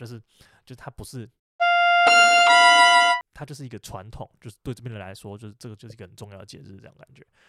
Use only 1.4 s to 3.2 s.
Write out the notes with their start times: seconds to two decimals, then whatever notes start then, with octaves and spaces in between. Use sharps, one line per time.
1.61 F5
2.08 F6
2.49 B5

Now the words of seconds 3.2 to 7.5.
它就是一个传统，就是对这边人来说，就是这个就是一个很重要的节日，这样感觉。